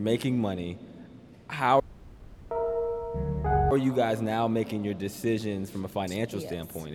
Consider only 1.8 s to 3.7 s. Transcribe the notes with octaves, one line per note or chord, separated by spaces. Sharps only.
A#4 E5
D2 F#3
F#1 C#2 G#4 F#5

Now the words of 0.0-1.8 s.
making money. How